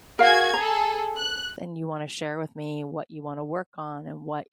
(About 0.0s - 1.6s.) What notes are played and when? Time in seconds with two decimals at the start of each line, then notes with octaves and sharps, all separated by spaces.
0.19 F#4 G#4 A#4 F5 G#6
0.53 G#4 A4 A#5
1.16 F#6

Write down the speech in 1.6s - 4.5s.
and you want to share with me what you want to work on and what